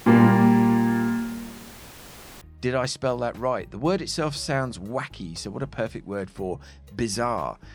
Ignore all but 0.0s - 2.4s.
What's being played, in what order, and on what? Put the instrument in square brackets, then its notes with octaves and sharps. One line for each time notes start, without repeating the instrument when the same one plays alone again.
[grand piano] A#2 G3 A#3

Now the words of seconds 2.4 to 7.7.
Did I spell that right? The word itself sounds wacky, so what a perfect word for bizarre.